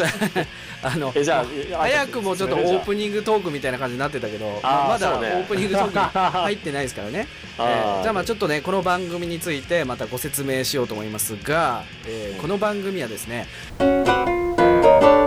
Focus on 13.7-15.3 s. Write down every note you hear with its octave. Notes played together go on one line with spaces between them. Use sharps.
C#4 F#4
B3 C4 F#4 G4 B4 F#5
F4
F2 D#3 F3 B4
D#2 A#4 C#5 D#5
D4 G4 A4 B4 C#5 D5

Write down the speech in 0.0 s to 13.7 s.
あのえ、じゃあ、早くもちょっとオープニングトークみたいな感じになってたけど、まあまだオープニングトークに入ってないですからね。えーじゃあまあちょっとね、この番組についてまたご説明しようと思いますが、えーこの番組はですね、